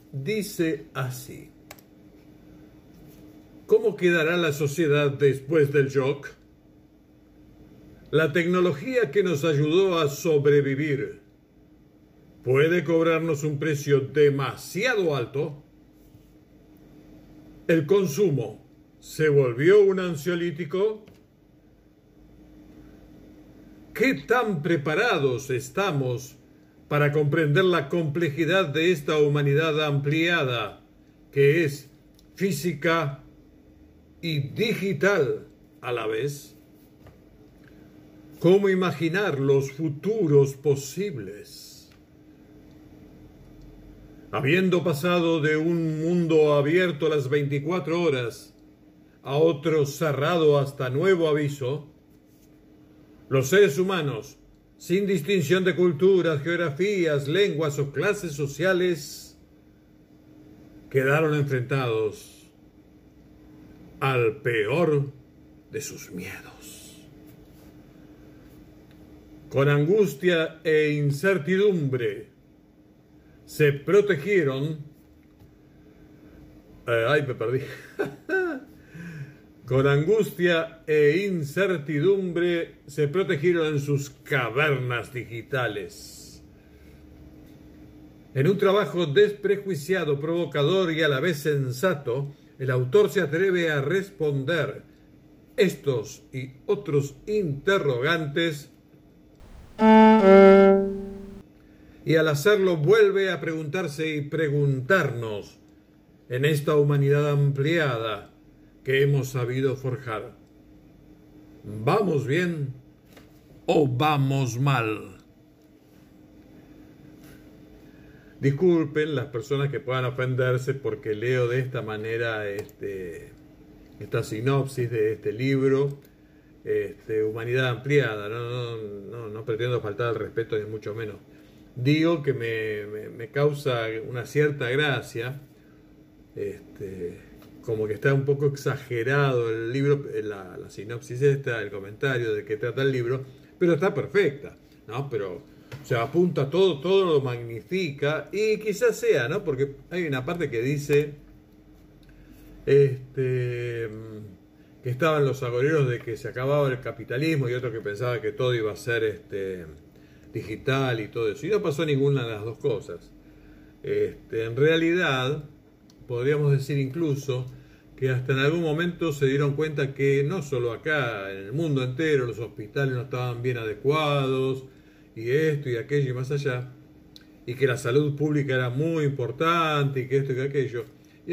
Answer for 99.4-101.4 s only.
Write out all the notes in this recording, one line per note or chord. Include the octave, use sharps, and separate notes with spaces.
A3
G3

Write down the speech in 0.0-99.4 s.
dice así. ¿Cómo quedará la sociedad después del shock? La tecnología que nos ayudó a sobrevivir puede cobrarnos un precio demasiado alto. El consumo se volvió un ansiolítico. ¿Qué tan preparados estamos para comprender la complejidad de esta humanidad ampliada que es física y digital a la vez? ¿Cómo imaginar los futuros posibles? Habiendo pasado de un mundo abierto las 24 horas a otro cerrado hasta nuevo aviso, los seres humanos sin distinción de culturas, geografías, lenguas o clases sociales, quedaron enfrentados al peor de sus miedos. Con angustia e incertidumbre se protegieron. Eh, ay, me perdí. Con angustia e incertidumbre se protegieron en sus cavernas digitales. En un trabajo desprejuiciado, provocador y a la vez sensato, el autor se atreve a responder estos y otros interrogantes